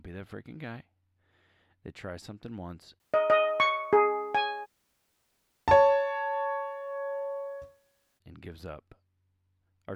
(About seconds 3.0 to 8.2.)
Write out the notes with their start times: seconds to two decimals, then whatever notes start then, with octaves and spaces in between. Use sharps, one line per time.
3.14 D#5
3.30 D#5
3.60 C#6
3.93 G#4
4.35 G#5
5.68 C#5 A5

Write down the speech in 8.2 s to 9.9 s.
and gives up. Or